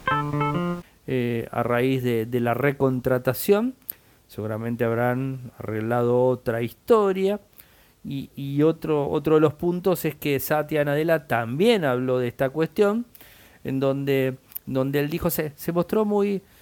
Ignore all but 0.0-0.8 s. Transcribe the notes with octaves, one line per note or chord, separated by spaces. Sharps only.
C5
D3 A4
D3
A4
F3